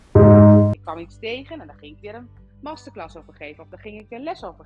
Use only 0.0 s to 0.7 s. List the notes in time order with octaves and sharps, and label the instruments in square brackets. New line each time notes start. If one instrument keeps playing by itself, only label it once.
[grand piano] G#2